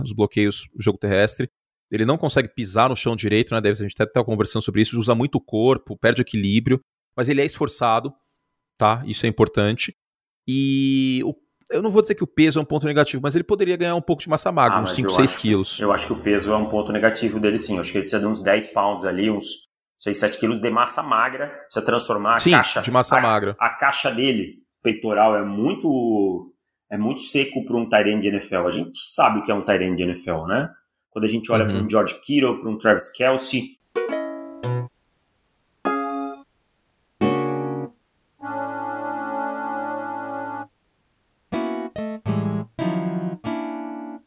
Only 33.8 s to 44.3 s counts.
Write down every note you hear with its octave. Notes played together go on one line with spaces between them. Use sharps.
F#4 A#4 B4
C#4 E4 D#5
B2
C#4 G#4 F5
C#3 A#3 C#4 D4 F#4
A2 C#4 D4
A#3 B3 C#4 E4 F#4 B4
A3 D#5
A2 E3 G3 G#3
D#3 F3 F#3 C#4 D#4 E4
A#3 C#4 D4 E4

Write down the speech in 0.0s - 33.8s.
Os bloqueios do jogo terrestre. Ele não consegue pisar no chão direito, né? Deve, a gente até tá conversando sobre isso, usa muito o corpo, perde equilíbrio, mas ele é esforçado, tá? Isso é importante. E o- eu não vou dizer que o peso é um ponto negativo, mas ele poderia ganhar um pouco de massa magra, Ah, uns mas 5, eu 6 acho- quilos. Eu acho que o peso é um ponto negativo dele, sim. Eu acho que ele precisa de uns 10 pounds ali, uns 6, 7 quilos de massa magra. Precisa transformar a Sim, caixa. de massa a, magra. A caixa dele, peitoral, é muito é muito seco para um Tyrene de NFL. A gente sabe o que é um Tyrene de NFL, né? Quando a gente olha Uhum. para um George Kittle, para um Travis Kelsey,